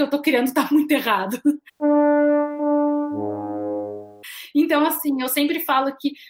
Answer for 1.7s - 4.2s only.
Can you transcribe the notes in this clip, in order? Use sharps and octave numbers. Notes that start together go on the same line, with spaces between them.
D4
D4
G#2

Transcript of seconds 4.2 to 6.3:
Então, assim, eu sempre falo que